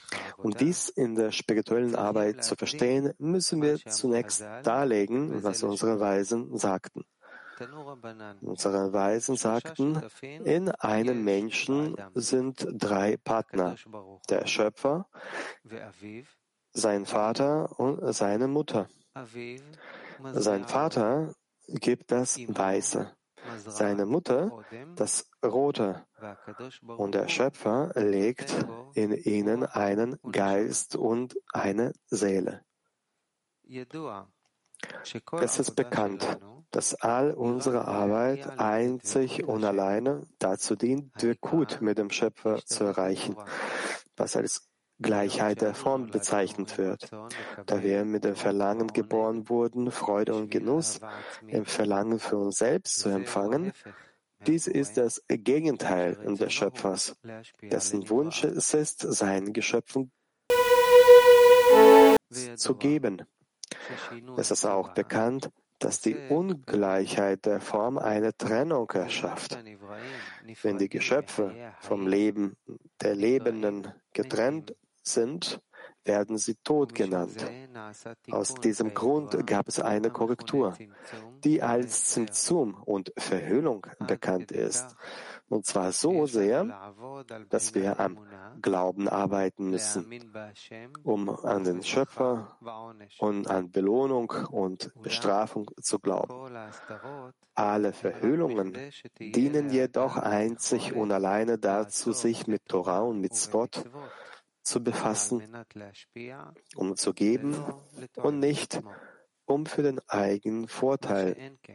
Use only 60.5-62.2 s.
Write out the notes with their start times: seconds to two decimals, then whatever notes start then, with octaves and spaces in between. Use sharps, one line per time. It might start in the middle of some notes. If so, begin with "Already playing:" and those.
Already playing: B4
61.71 A3 C#4 A4